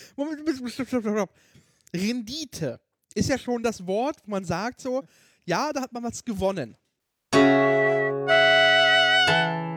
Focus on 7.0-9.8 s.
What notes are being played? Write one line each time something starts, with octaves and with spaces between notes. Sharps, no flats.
C#3 C#4 F#4 E5
E5 F#5
E3 A5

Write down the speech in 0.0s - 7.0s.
Moment, stopp, stopp, stopp, stopp. Rendite ist ja schon das Wort, wo man sagt so, ja, da hat man was gewonnen.